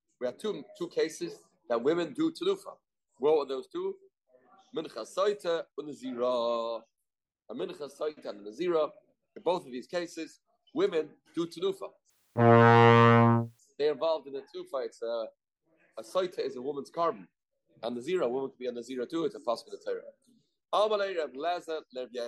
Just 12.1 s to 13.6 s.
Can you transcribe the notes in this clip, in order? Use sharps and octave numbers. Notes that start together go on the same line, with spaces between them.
A#2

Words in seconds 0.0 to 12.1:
We have two two cases that women do tenufa. What are those two? Mincha Saita and Nazira. A Mincha Saita and Nazira. In both of these cases, women do tenufa.